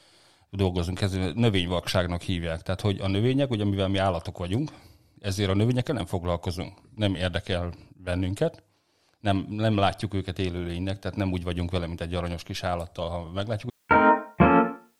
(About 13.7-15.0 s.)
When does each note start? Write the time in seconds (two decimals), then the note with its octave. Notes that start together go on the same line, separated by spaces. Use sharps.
13.91 A3 C4 D#4 A#4
14.40 F3 A#3 C#4 A4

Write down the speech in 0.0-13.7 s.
dolgozunk, ez növényvakságnak hívják. Tehát, hogy a növények, ugye mivel mi állatok vagyunk, ezért a növényekkel nem foglalkozunk. Nem érdekel bennünket, nem, nem látjuk őket élőlénynek, tehát nem úgy vagyunk vele, mint egy aranyos kis állattal, ha meglátjuk.